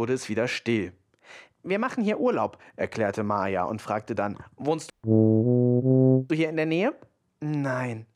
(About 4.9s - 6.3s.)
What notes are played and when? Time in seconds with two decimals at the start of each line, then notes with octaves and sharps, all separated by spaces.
5.06 A2
5.43 B2
5.82 C3